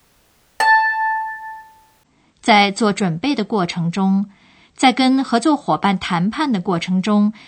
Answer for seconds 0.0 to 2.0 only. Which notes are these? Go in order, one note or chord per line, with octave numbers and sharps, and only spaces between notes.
A5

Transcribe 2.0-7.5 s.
在做准备的过程中，在跟合作伙伴谈判的过程中，